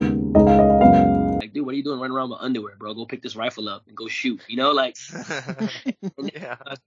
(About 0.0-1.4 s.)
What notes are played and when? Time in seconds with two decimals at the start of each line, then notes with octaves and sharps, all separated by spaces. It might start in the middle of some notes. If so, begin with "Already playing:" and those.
Already playing: D#2 C#3 G#3 B3 D#4
0.35 C#2 C#3 G#3 D#4 D#5
0.47 F5
0.59 D#5
0.70 F5
0.81 F#2 C#3 G#3 B3 F5